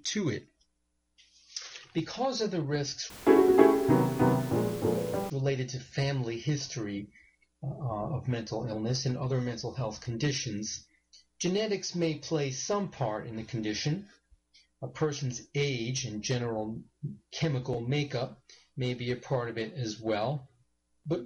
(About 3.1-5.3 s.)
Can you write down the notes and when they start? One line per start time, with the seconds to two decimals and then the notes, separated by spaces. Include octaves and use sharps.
3.27 A3 C#4 E4 F#4 G#4
3.37 F#4
3.48 F#4
3.58 A3 C#4 E4 G4 G#4
3.88 C3 D#3 F#3 B3
4.19 C3 D#3 F#3 B3
4.51 A#2 F3 G#3
4.82 A#2 F3 G#3 A4
4.97 B4
5.14 G3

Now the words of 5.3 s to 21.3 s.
related to family history uh, of mental illness and other mental health conditions, genetics may play some part in the condition. A person's age and general chemical makeup may be a part of it as well. But